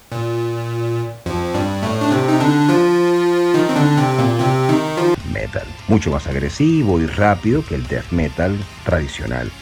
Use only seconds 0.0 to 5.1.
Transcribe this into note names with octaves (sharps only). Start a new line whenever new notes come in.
A#2
F2 F3
G2 G3
A2 A3
D4
C3 C4
D#4
D3 D4
F3 F4
D#3 D#4
C4
D3 D4
C3 C4
A#2 A#3
C3 C4
D#3 D#4
F3 F4